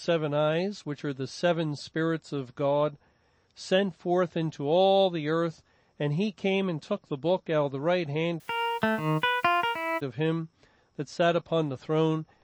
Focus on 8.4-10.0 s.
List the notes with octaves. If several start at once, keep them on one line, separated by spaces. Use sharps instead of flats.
A#4
A3
D#3
B4
F4
A#4
E4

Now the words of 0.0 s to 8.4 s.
seven eyes, which are the seven spirits of God, sent forth into all the earth, and he came and took the book out of the right hand